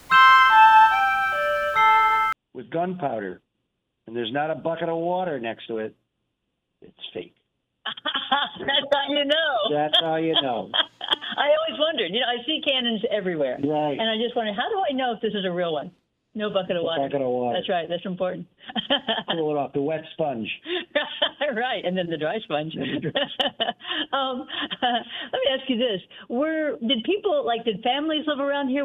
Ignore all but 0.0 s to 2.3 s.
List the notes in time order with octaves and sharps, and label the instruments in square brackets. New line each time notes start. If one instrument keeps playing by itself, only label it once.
[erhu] C6 [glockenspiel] E6 G6 E7 G7
[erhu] A5
G5
D5
[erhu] A4 [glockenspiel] E6 C7 G7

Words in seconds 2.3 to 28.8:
with gunpowder and there's not a bucket of water next to it, it's fake. That's how you know. That's how you know. I always wondered. You know, I see cannons everywhere, Right. and I just wonder how do I know if this is a real one? No bucket of water. bucket of water. That's right. That's important. Cool it off the wet sponge. right, and then the dry sponge. um, let me ask you this: Were did people like did families live around here?